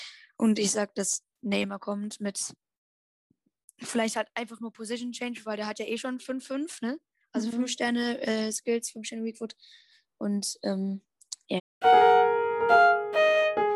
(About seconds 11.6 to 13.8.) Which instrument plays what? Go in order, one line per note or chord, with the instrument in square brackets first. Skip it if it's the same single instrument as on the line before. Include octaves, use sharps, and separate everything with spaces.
[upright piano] A#4 [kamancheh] F#5
[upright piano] G#4
A#4
A#4
[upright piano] G#4 [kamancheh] F5
[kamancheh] D#5
[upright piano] G#4